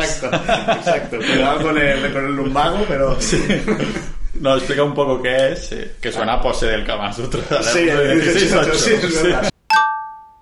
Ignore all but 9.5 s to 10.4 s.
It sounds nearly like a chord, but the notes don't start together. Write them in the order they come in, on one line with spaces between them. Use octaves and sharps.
A5 G6 D6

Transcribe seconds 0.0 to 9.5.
Exacto, exacto. Cuidado con el, con el lumbago, pero... No, explica un poco qué es, sí, que suena a pose del Kama Sutra. Sí, el 16-8, sí, es 16-8, verdad, sí.